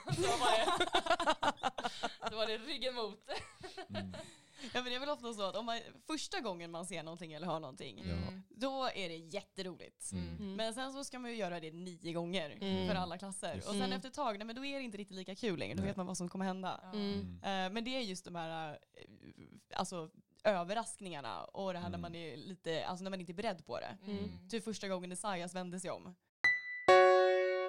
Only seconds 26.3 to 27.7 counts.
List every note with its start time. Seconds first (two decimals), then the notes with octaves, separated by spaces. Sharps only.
26.44 B6
26.88 F#4 C#5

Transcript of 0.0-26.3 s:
Så var det, så var det ryggen mot. Mm. Ja, men det är väl ofta så att om man, första gången man ser någonting eller hör någonting. Mm. då är det jätteroligt. Mm. Mm. Men sen så ska man ju göra det nio gånger Mm. för alla klasser. Just Och sen efter ett tag, nej, men då är det inte riktigt lika kul längre. Då Nej. vet man vad som kommer hända. Mm. Mm. Eh, Men det är just de här eh, alltså, överraskningarna och det här när Mm. man är lite, alltså när man inte är beredd på det. Mm. Typ första gången Esaias vände sig om.